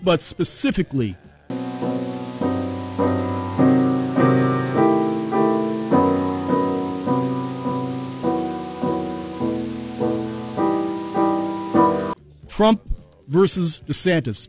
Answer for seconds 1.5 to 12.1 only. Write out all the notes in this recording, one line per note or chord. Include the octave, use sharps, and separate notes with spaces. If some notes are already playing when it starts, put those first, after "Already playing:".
Already playing: B2 F#3 C4
B2 F#3 C4
G2 F#3 C4 D#4
G2 F#3 C4 D#4
C3 D#3 F#3 C4 D#4
C3 D#3 F#3 C4 D#4
D#3 A3 E4 G4
D#3 A3 E4 G4
F#2 D#3 F#3 B3 D#4
F#2 D#3 F#3 B3 D#4
C3 F#3 B3
C3 F#3 B3
E2 D#3 F#3 B3 F#4
E2 D#3 F#3 B3 F#4
E2 B2 A3
E2 B2 A3
E3 G3 D#4 G4
E3 G3 D#4 G4
E2 D#3 G3 B3 E4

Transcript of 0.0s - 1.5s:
but specifically